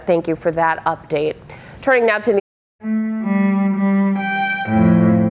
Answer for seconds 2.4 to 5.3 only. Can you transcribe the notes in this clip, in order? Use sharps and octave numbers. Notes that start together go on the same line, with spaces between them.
A3
G3
G3
G5
F2 A2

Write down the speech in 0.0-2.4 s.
thank you for that update. Turning now to the